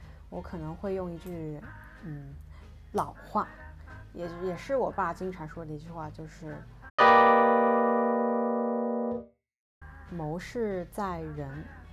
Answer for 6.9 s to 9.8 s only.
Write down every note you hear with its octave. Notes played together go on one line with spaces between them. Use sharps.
A#3 G4 B4 D5 D#5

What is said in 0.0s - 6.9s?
我可能会用一句，嗯，老话，也也是我爸经常说的一句话，就是